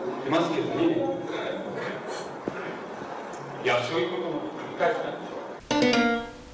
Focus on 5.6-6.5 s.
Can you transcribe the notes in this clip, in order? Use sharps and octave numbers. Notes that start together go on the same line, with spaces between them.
D4
B3
A#3